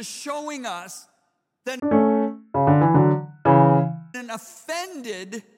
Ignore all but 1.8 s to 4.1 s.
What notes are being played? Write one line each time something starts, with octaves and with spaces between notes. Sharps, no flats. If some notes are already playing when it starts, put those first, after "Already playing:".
D4
A3 C#4
C#3
D3
E3
D3 F#3
C#3 E3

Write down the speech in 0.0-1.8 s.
is showing us that